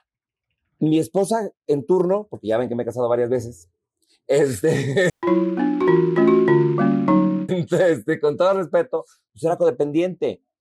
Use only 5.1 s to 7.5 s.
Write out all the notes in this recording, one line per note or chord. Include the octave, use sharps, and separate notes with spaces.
F4
F#3 E4
B3 D4
F#4
E3 F4
A3 C#4 F4
F#4
D3 F4
G3 A#3 C#4
F#3 D#4